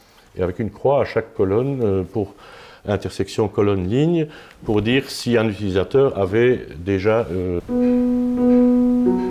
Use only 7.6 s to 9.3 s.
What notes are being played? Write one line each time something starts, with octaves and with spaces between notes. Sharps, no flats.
B3
B3
F#3